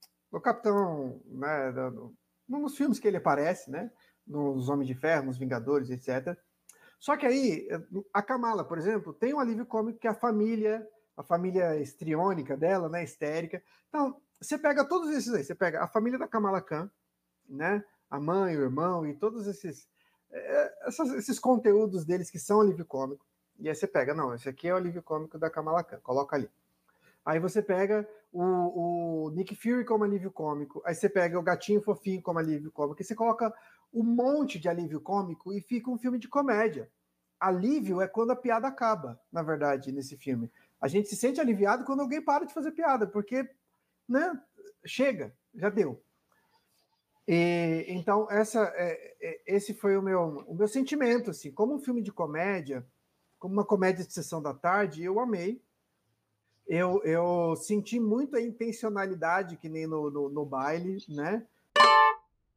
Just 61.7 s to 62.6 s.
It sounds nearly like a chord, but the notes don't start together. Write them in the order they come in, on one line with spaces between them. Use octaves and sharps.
D5 C6 A4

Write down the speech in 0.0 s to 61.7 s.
no Capitão, né, no, nos filmes que ele aparece, né, nos Homens de Ferro, nos Vingadores, etc. Só que aí, a Kamala, por exemplo, tem um alívio cômico que é a família, a família estriônica dela, né, histérica. Então, você pega todos esses aí, você pega a família da Kamala Khan, né, a mãe, o irmão e todos esses, é, essas, esses conteúdos deles que são alívio cômico. E aí você pega, não, esse aqui é o alívio cômico da Kamala Khan, coloca ali. Aí você pega o, o, Nick Fury como alívio cômico, aí você pega o Gatinho Fofinho como alívio cômico, e você coloca um monte de alívio cômico e fica um filme de comédia. Alívio é quando a piada acaba, na verdade, nesse filme. A gente se sente aliviado quando alguém para de fazer piada, porque, né, chega, já deu. E, então, essa, é, é, esse foi o meu, o meu sentimento, assim, como um filme de comédia, como uma comédia de sessão da tarde, eu amei. Eu, eu senti muito a intencionalidade, que nem no, no, no baile, né?